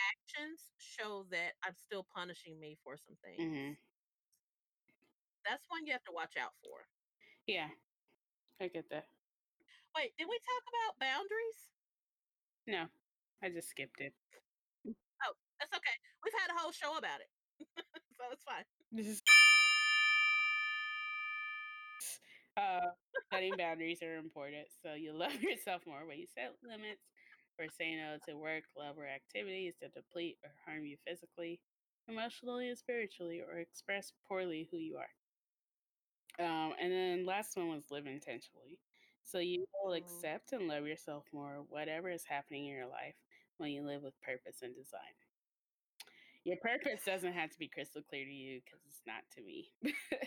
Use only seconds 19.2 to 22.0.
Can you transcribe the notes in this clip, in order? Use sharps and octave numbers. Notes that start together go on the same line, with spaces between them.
D#6 A6 D7 G7